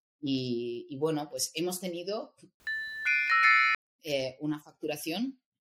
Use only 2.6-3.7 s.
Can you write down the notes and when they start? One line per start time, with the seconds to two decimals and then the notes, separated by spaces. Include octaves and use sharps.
2.67 A6
3.05 F#6 C7 D7 D#7
3.28 E6 A#6 D#7
3.43 E6 A6 C7 C#7 D#7